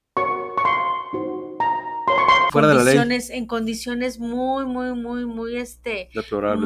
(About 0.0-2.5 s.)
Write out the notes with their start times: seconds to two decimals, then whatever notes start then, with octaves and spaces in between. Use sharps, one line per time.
0.17 F#4 A#4 C#5 C#6
0.58 C#6
0.65 C6
1.13 D#4 F#4 C5
1.60 A#5
2.07 F#4 A#4 C#5 C6
2.18 C#6
2.28 C6